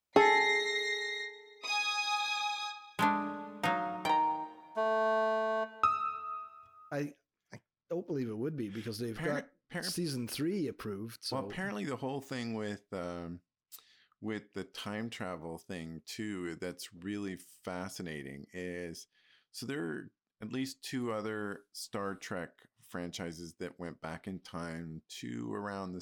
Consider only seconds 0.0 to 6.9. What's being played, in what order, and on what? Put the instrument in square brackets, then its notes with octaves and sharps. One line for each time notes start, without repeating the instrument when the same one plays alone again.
[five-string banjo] G#4 [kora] A4 [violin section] A#6 C7
[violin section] G#5 D#6
[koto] G#3 A3 D4
[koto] F#3 D#4 [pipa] F5
[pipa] D#3 A#5 [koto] G5
[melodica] A3
[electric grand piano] D#6 E6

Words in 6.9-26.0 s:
I I don't believe it would be because they've Appar- appar- season three approved. So Well, apparently the whole thing with um, with the time travel thing too, that's really fascinating. Is so there are at least two other Star Trek franchises that went back in time to around the